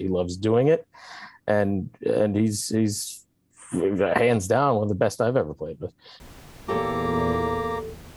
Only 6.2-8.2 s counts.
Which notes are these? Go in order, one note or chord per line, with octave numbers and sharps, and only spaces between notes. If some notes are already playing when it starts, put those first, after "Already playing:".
E2 A#2 A#3 G4 A4 C#5 A#5 D6